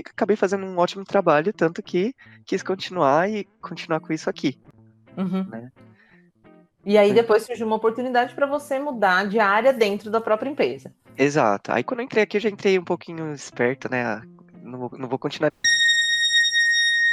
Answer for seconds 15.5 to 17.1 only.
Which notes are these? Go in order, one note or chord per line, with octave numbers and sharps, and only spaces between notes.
A#6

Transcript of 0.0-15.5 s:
acabei fazendo um ótimo trabalho, tanto que quis continuar e continuar com isso aqui. Uhum. Né? E aí depois surgiu uma oportunidade para você mudar de área dentro da própria empresa. Exato. Aí quando eu entrei aqui, eu já entrei um pouquinho esperto, né? Não vou, não vou continuar